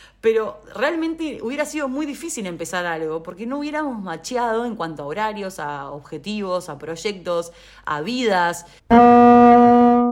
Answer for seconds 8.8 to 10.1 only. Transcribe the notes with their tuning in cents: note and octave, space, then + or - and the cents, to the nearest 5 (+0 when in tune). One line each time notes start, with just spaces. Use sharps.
B3 -45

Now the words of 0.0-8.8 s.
pero realmente hubiera sido muy difícil empezar algo porque no hubiéramos macheado en cuanto a horarios, a objetivos, a proyectos, a vidas.